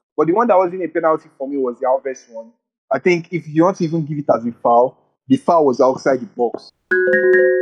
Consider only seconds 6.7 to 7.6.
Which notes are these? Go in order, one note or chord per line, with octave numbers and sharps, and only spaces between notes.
F#4 F#6 G#6
C5
G#6 A#6
F#4
G#6 A#6
C5